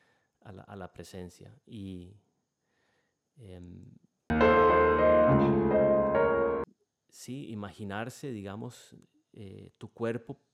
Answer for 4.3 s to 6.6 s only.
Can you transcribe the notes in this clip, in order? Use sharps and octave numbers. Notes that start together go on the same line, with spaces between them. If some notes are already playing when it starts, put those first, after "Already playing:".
Already playing: D#2 D#3
A4 C5
A4 C5
C5 D#5
C#2 C#3 A3
C5 D#5
A#4 C#5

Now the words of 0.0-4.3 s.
a la, presencia. Y em,